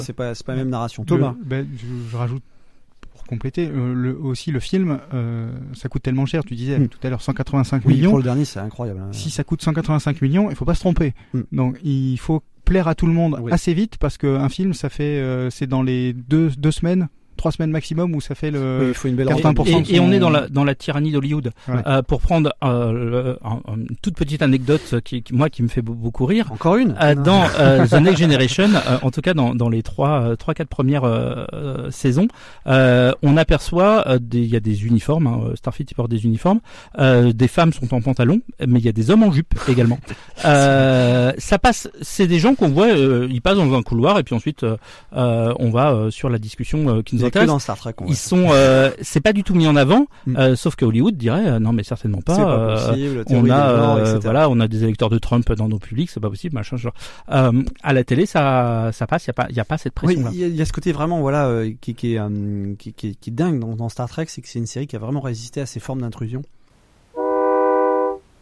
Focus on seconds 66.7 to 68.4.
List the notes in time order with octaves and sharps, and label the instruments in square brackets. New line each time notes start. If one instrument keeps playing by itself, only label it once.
[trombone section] D#4 G4 B4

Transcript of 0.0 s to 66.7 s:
C'est pas, la même narration. Thomas. ben, je, je rajoute pour compléter euh, le, aussi le film, euh, ça coûte tellement cher. Tu disais Mm. tout à l'heure 185 Oui, millions. pour le dernier, c'est incroyable. hein. Si ça coûte 185 millions, il faut pas se tromper. Mm. Donc il faut plaire à tout le monde Oui. assez vite parce qu'un film, ça fait euh, c'est dans les deux deux semaines, trois semaines maximum où ça fait le Oui, il faut une belle 80% Et, on est dans la dans la tyrannie d'Hollywood. Ouais. Euh, pour prendre euh, le- un- un- une toute petite anecdote qui, qui- moi qui me fait beau- beaucoup rire. Encore une Euh, dans euh, The Next Generation, euh, en tout cas dans, dans les trois euh, trois quatre premières saisons, euh, on aperçoit euh, des il y a des uniformes. Hein, Starfleet il porte des uniformes. Euh, des femmes sont en pantalon, mais il y a des hommes en jupe également. Euh, ça passe. C'est des gens qu'on voit. euh, ils passent dans un couloir et puis ensuite on va euh, sur la discussion euh, qui nous que dans Star Trek. Ils sont, euh, c'est pas du tout mis en avant, Mm. euh, sauf que Hollywood dirait euh, non mais certainement pas. Pas euh, possible, on a, euh, voilà, on a des électeurs de Trump dans nos publics, c'est pas possible, machin. Genre. Euh, à la télé, ça, ça passe, y a pas, y a pas cette Oui, pression il y, a- il y a ce côté vraiment voilà euh, qui, qui est qui, qui, est- qui est dingue dans, dans Star Trek, c'est que c'est une série qui a vraiment résisté à ces formes d'intrusion